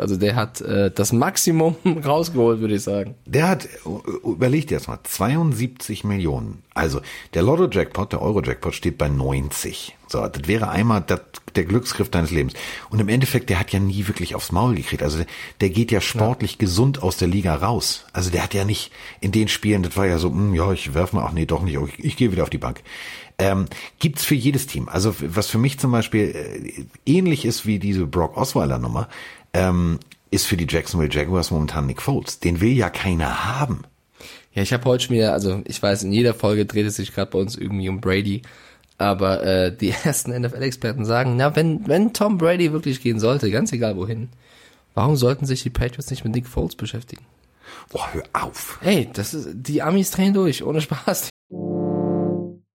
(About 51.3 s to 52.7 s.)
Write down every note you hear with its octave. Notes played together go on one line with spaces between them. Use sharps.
G#2 D3 F3